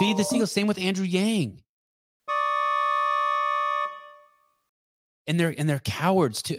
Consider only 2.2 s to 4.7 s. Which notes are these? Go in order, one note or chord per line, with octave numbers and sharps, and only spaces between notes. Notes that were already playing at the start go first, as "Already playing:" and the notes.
D5 C#6 D#6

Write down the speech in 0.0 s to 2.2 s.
Feed the seagulls. Same with Andrew Yang.